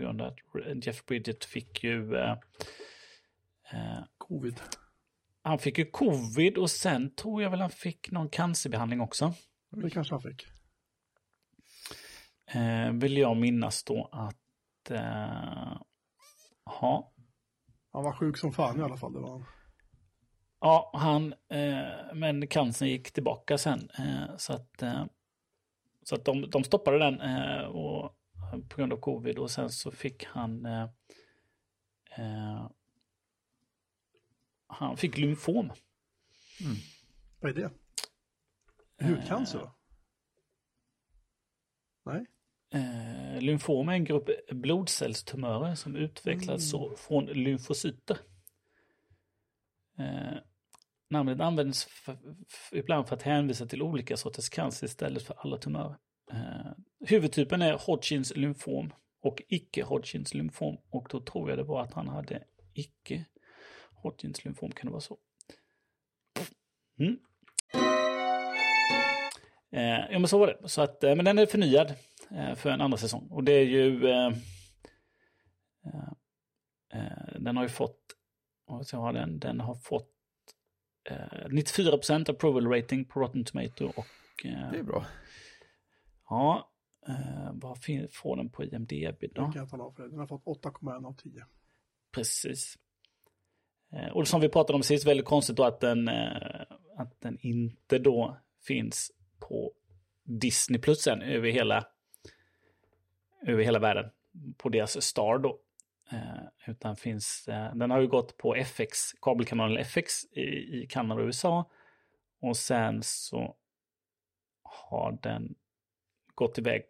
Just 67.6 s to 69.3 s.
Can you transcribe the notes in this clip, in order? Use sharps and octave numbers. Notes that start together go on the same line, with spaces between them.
C4 F#4 D#5 B6
F#5
A5 C#7
C#4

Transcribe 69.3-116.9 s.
Eh, ja men så var det. Så att, eh, men den är förnyad eh, för en andra säsong. Och det är ju... Eh, eh, eh, den har ju fått... Vad ska jag ha den? Den har fått eh, 94% approval rating på Rotten Tomato och... Eh, Det är bra. ja, eh, vad får den på IMDB då? Den har fått 8,1 av 10. Precis. Eh, och som vi pratade om sist, väldigt konstigt då att den, eh, att den inte då finns på Disney Plus sen över hela, över hela världen. På deras Star då. Eh, Utan finns, eh, den har ju gått på FX, kabelkanalen FX i, i Kanada och USA. Och sen så har den gått iväg